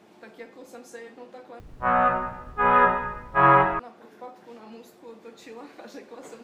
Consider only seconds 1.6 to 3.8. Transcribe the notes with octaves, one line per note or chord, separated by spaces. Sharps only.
B2 F#3 B3
B2 F#3 B3 G#4
C#3 F#3 E4 G#4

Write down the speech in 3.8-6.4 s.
na podpadku na můstku otočila a řekla jsem